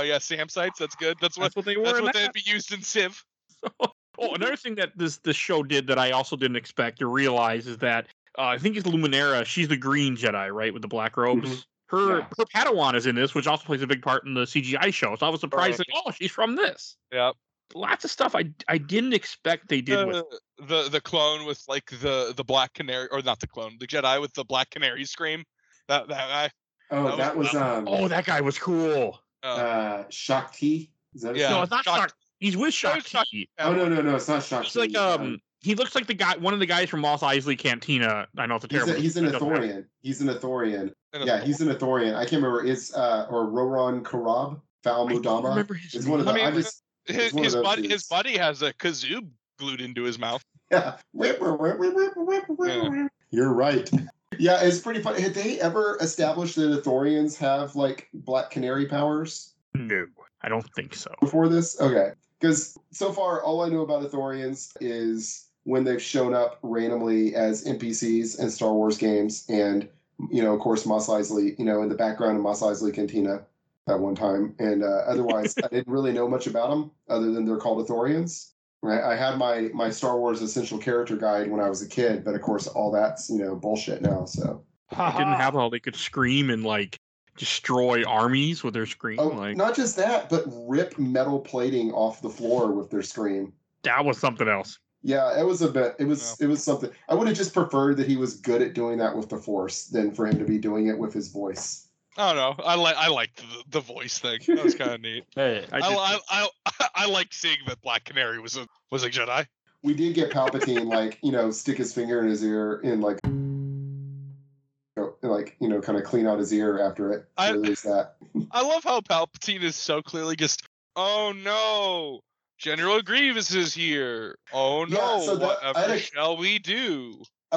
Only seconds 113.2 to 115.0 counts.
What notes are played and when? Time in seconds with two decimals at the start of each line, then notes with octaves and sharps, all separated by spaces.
113.24 C#3 C#4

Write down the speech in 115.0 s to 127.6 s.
a like you know kind of clean out his ear after it. I- that. I love how Palpatine is so clearly just oh no General Grievous is here oh no Yeah, so that- whatever a- shall we do I